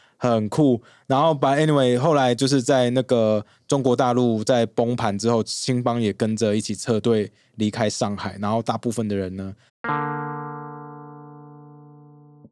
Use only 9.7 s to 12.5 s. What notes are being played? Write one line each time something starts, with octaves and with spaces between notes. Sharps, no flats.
D3 A#3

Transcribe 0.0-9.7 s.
很酷。然后把 anyway，后来就是在那个中国大陆在崩盘之后，青帮也跟着一起撤退离开上海，然后大部分的人呢